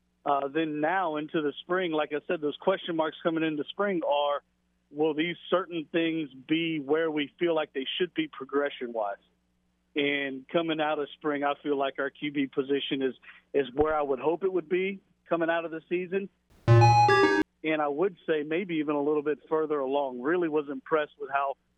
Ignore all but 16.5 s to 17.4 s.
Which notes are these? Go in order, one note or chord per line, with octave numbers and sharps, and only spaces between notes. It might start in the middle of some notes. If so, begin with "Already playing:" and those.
A#2
G#5
G4 G#6
D#4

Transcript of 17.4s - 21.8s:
And I would say maybe even a little bit further along. Really was impressed with how